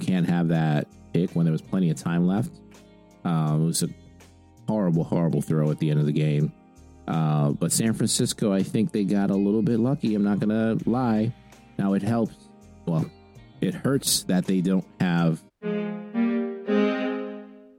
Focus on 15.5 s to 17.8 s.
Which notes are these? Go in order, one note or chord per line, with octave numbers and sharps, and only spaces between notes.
F3 G#3
G3 A#3
G#3 C4